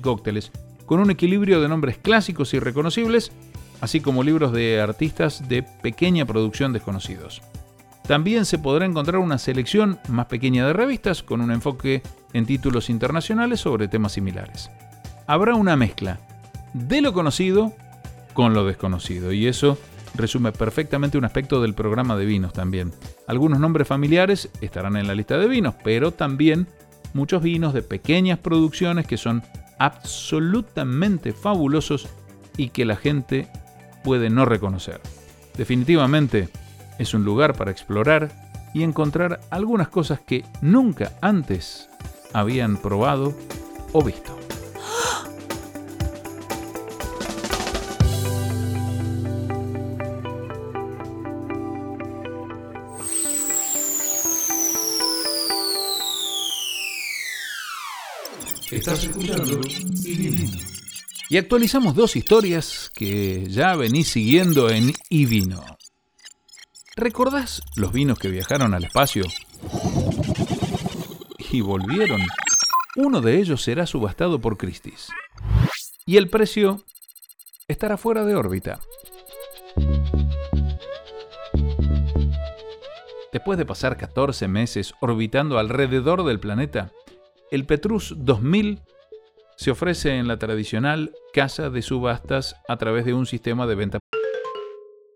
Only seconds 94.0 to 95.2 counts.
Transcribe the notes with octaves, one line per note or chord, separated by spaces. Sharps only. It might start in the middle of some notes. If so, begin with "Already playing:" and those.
A4
C5
B4
C6
G#4